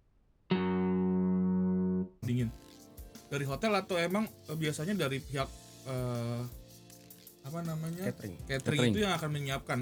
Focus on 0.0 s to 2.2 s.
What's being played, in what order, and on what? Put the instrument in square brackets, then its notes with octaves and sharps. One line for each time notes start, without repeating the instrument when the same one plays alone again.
[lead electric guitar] F#2 F#3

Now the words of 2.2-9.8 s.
dingin. Dari hotel atau emang eh, biasanya dari pihak eh, apa namanya Catering. catering, Catering. itu yang akan menyiapkan.